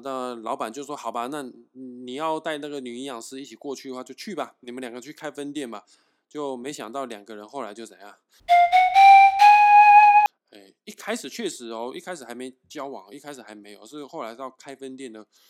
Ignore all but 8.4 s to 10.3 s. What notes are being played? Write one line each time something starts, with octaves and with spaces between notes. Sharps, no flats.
F5
F#5
G5
G#5